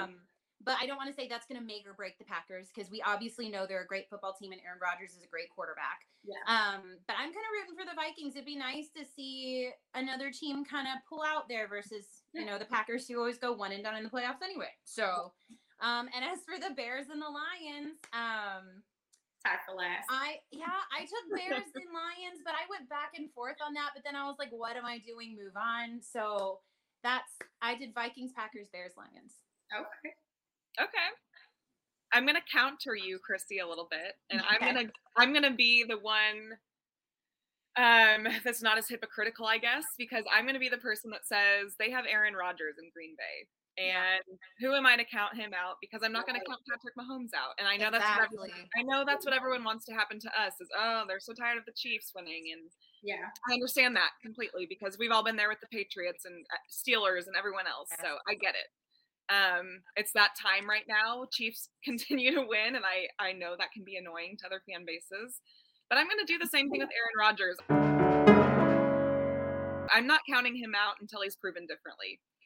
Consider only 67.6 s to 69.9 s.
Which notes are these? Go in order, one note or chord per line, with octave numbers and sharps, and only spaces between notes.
D2 D3 G#3 D4
D2 D3 F#3
F#1 F#2 C#3 G#3 G#4
G#3 C#4 E4